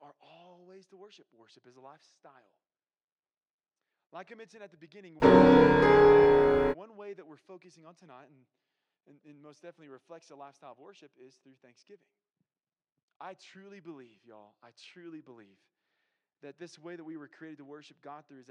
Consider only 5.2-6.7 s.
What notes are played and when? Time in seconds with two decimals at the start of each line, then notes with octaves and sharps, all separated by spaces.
5.22 F2 D3 F#3 A#4
5.46 A#4
5.52 B4
5.82 G#4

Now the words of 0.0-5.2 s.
are all ways to worship. Worship is a lifestyle. Like I mentioned at the beginning,